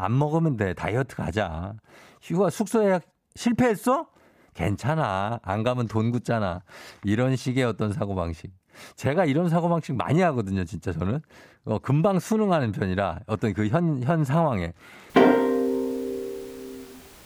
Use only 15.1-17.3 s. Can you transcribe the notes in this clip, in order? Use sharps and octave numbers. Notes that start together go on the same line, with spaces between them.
C4 D4 G4 A#4 F5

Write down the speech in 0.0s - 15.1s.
안 먹으면 돼. 다이어트 가자. 휴가 숙소 예약 실패했어? 괜찮아. 안 가면 돈 굳잖아. 이런 식의 어떤 사고방식. 제가 이런 사고방식 많이 하거든요, 진짜 저는. 어, 금방 순응하는 편이라 어떤 그 현, 현 상황에.